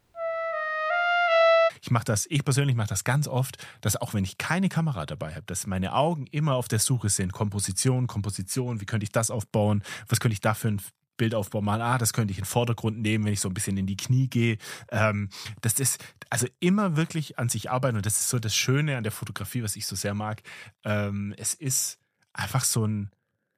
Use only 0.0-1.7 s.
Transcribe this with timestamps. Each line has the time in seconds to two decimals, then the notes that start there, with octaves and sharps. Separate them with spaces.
0.17 E5
0.53 D#5
0.90 F5
1.28 E5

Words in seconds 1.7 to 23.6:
Ich mache das, ich persönlich mache das ganz oft, dass auch wenn ich keine Kamera dabei habe, dass meine Augen immer auf der Suche sind. Komposition, Komposition, wie könnte ich das aufbauen? Was könnte ich da für ein Bildaufbau mal, ah, das könnte ich in den Vordergrund nehmen, wenn ich so ein bisschen in die Knie gehe. Ähm, das ist also immer wirklich an sich arbeiten und das ist so das Schöne an der Fotografie, was ich so sehr mag. Ähm, es ist einfach so ein